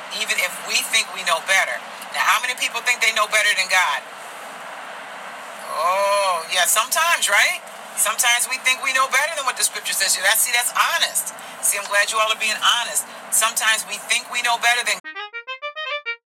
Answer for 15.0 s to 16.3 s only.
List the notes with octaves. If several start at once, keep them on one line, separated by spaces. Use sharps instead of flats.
D#4
G4
G#4
A#4
C5
D5
D#5
C5
D5
A#4